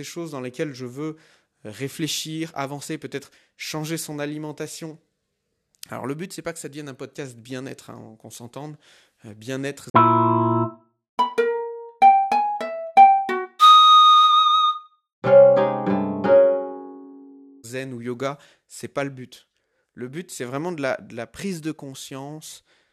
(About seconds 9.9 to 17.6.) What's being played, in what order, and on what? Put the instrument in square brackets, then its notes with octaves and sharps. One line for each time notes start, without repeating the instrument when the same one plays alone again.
[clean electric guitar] A#2 E4
[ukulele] B5
A#4
G5
G#5
E5
G5
F#4
[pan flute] D#6
[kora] C3 G3 C#4 F5
G#3 D#4 G4 G#4
G2 G#3 A3
C#4 F#4 G#4 A#4